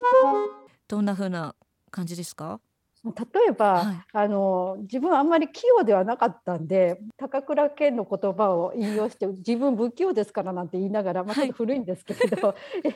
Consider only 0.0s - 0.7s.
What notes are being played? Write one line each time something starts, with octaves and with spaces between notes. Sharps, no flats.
B4
C5
C#4
G#4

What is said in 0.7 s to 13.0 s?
どんな風な感じですか？例えば、はい、あの自分あんまり器用ではなかったんで高倉健の言葉を引用して自分不器用ですからなんて言いながら、まあ、ちょっと古いんですけれど、 はい、